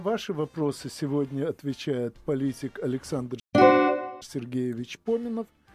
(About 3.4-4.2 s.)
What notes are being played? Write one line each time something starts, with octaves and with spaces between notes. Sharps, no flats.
D4 F#4 C5